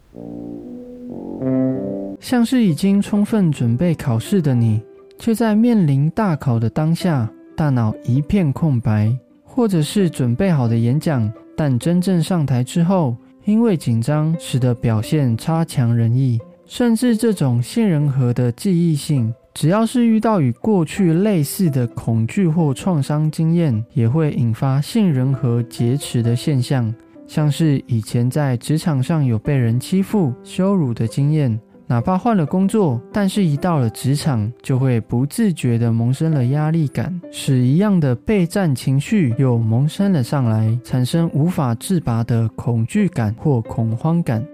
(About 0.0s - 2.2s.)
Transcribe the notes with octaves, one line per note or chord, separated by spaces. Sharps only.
A#1
B3
F#1
C3
G2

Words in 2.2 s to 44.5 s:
像是已经充分准备考试的你，却在面临大考的当下，大脑一片空白；或者是准备好的演讲，但真正上台之后，因为紧张，使得表现差强人意。甚至这种杏仁核的记忆性，只要是遇到与过去类似的恐惧或创伤经验，也会引发杏仁核劫持的现象。像是以前在职场上有被人欺负、羞辱的经验，哪怕换了工作，但是一到了职场，就会不自觉地萌生了压力感，使一样的备战情绪又萌生了上来，产生无法自拔的恐惧感或恐慌感。